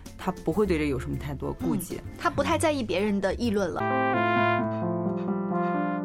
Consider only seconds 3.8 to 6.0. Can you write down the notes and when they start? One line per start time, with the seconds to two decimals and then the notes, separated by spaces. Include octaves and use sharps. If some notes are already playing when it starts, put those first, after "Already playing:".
Already playing: A2 G4
3.90 C4
4.13 A2 F4
4.36 A2
4.59 A2
4.82 F3
5.06 G3
5.28 G3
5.51 F3 F4
5.74 D4